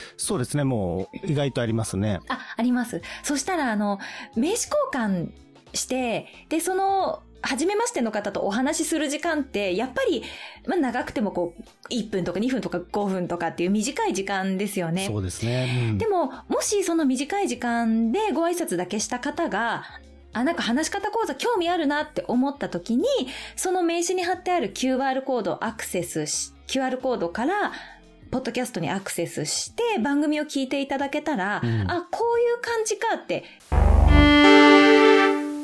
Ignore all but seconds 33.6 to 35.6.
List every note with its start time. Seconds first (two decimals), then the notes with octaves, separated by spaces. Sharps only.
33.72 G1 D2
34.10 D4
34.44 G4 A4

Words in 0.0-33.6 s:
そうですね。もう、意外とありますね。あ、あります。そしたら、あの、名刺交換して、で、その、初めましての方とお話しする時間って、やっぱり、まあ、長くてもこう、1分とか2分とか5分とかっていう短い時間ですよね。そうですね。うんでも、もしその短い時間でご挨拶だけした方が、あ、なんか話し方講座興味あるなって思った時に、その名刺に貼ってある QR コードをアクセスし、QR コードから、ポッドキャストにアクセスして番組を聞いていただけたら、うんあ、こういう感じかって